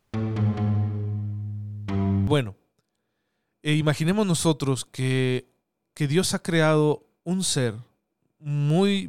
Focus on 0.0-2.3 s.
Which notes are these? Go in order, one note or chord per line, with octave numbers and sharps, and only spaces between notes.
A2
G#2
G#2
G2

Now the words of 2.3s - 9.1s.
bueno, e imaginemos nosotros que, que Dios ha creado un ser muy